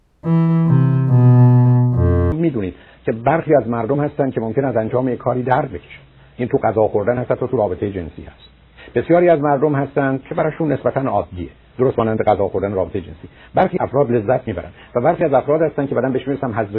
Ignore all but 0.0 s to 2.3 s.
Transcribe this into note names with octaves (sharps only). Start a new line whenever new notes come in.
E3
C3
B2
F2